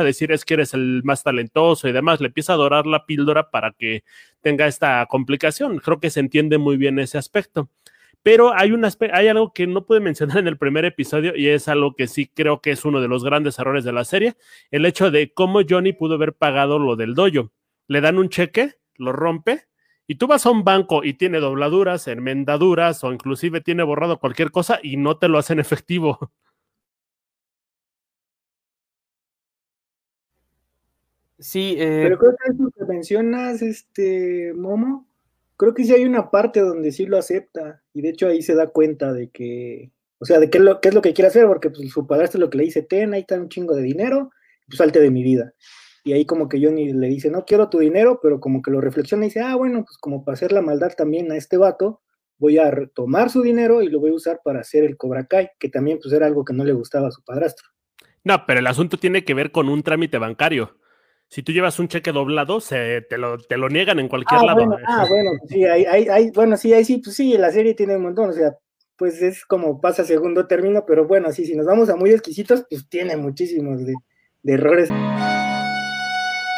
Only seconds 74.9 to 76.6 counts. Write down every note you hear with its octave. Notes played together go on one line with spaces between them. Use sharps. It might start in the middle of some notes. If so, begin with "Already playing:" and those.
Already playing: C#3 G#3 B3 D#4
F#5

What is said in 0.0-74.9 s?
decir es que eres el más talentoso y demás. Le empieza a adorar la píldora para que tenga esta complicación. Creo que se entiende muy bien ese aspecto. Pero hay, un hay algo que no pude mencionar en el primer episodio y es algo que sí creo que es uno de los grandes errores de la serie, el hecho de cómo Johnny pudo haber pagado lo del dojo. Le dan un cheque, lo rompe y tú vas a un banco y tiene dobladuras, enmendaduras o inclusive tiene borrado cualquier cosa y no te lo hacen efectivo. Sí, eh... pero creo que eso que mencionas, este Momo, creo que sí hay una parte donde sí lo acepta y de hecho ahí se da cuenta de que, o sea, de qué es lo, qué es lo que quiere hacer, porque pues, su padrastro lo que le dice, ten, ahí está un chingo de dinero, pues salte de mi vida y ahí como que Johnny le dice, no quiero tu dinero, pero como que lo reflexiona y dice, ah, bueno, pues como para hacer la maldad también a este vato, voy a tomar su dinero y lo voy a usar para hacer el Cobra Kai, que también pues era algo que no le gustaba a su padrastro. No, pero el asunto tiene que ver con un trámite bancario. Si tú llevas un cheque doblado, se, te, lo, te lo niegan en cualquier ah, lado. Bueno, ah, bueno, pues sí, hay, hay, bueno, sí, ahí sí, pues sí, la serie tiene un montón, o sea, pues es como pasa segundo término, pero bueno, sí, si nos vamos a muy exquisitos, pues tiene muchísimos de, de errores